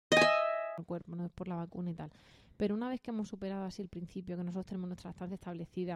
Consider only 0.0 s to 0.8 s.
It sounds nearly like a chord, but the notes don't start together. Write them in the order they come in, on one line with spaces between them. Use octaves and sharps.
D#5 G#5 E5